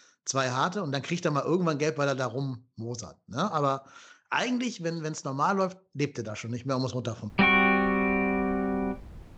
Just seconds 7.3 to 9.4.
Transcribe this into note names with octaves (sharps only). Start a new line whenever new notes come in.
G3 C4 F#4 G5 C#6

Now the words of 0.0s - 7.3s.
Zwei harte und dann kriegt er mal irgendwann Gelb, weil er da rummosert. Ne? Aber eigentlich, wenn es normal läuft, lebt er da schon nicht mehr und muss runter vom